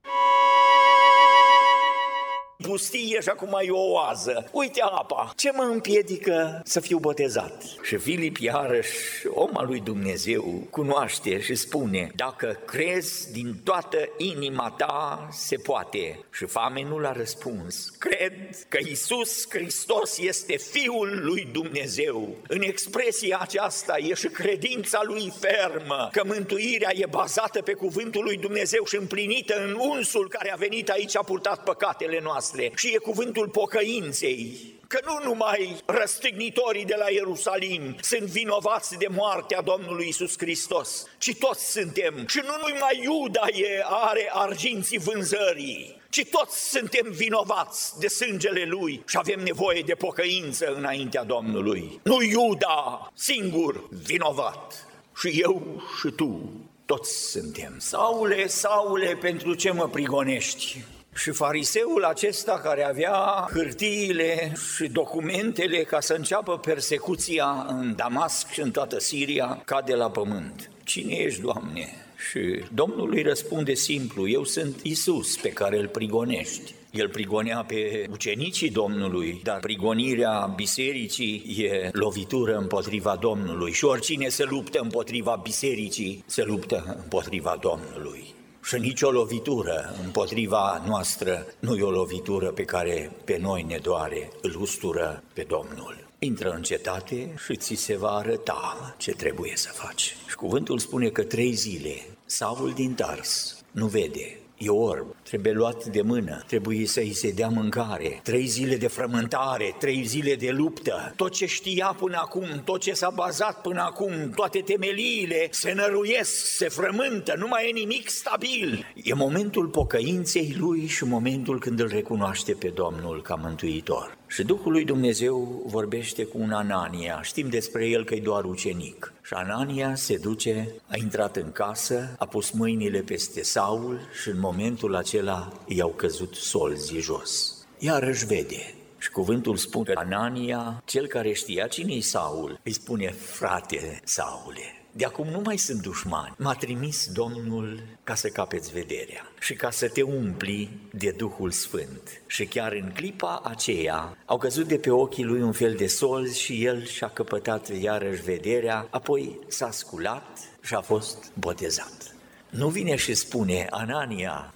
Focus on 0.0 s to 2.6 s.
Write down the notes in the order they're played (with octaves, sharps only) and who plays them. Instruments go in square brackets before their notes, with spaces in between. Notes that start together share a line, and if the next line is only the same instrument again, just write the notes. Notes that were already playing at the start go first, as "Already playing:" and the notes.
[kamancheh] C#5 B5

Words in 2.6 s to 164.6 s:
pustie și acum e o oază, uite apa, ce mă împiedică să fiu botezat? Și Filip iarăși, om al lui Dumnezeu, cunoaște și spune, dacă crezi din toată inima ta, se poate. Și famenul a răspuns, cred că Isus Hristos este Fiul lui Dumnezeu. În expresia aceasta e și credința lui fermă, că mântuirea e bazată pe cuvântul lui Dumnezeu și împlinită în unsul care a venit aici, a purtat păcatele noastre și e cuvântul pocăinței. Că nu numai răstignitorii de la Ierusalim sunt vinovați de moartea Domnului Isus Hristos, ci toți suntem. Și nu numai Iuda e, are arginții vânzării, ci toți suntem vinovați de sângele Lui și avem nevoie de pocăință înaintea Domnului. Nu Iuda singur vinovat, și eu și tu Toți suntem. Saule, Saule, pentru ce mă prigonești? Și fariseul acesta care avea hârtiile și documentele ca să înceapă persecuția în Damasc și în toată Siria, cade la pământ. Cine ești, Doamne? Și Domnul îi răspunde simplu, eu sunt Isus pe care îl prigonești. El prigonea pe ucenicii Domnului, dar prigonirea bisericii e lovitură împotriva Domnului și oricine se luptă împotriva bisericii, se luptă împotriva Domnului. Și nicio lovitură împotriva noastră nu e o lovitură pe care pe noi ne doare, îl ustură pe Domnul. Intră în cetate și ți se va arăta ce trebuie să faci. Și cuvântul spune că trei zile Saul din Tars nu vede, e orb, trebuie luat de mână, trebuie să-i se dea mâncare, trei zile de frământare, trei zile de luptă, tot ce știa până acum, tot ce s-a bazat până acum, toate temeliile se năruiesc, se frământă, nu mai e nimic stabil. E momentul pocăinței lui și momentul când îl recunoaște pe Domnul ca mântuitor. Și Duhul lui Dumnezeu vorbește cu un Anania, știm despre el că e doar ucenic. Și Anania se duce, a intrat în casă, a pus mâinile peste Saul și în momentul acela i-au căzut solzii jos. Iarăși vede, și cuvântul spune că Anania, cel care știa cine-i Saul, îi spune, frate Saule, de acum nu mai sunt dușmani. M-a trimis Domnul ca să capeți vederea și ca să te umpli de Duhul Sfânt. Și chiar în clipa aceea au căzut de pe ochii lui un fel de solzi și el și-a căpătat iarăși vederea, apoi s-a sculat și a fost botezat. Nu vine și spune, Anania,